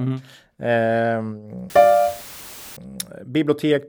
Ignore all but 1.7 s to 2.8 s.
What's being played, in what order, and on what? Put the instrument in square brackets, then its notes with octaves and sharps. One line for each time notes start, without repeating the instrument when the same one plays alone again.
[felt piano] D5 F5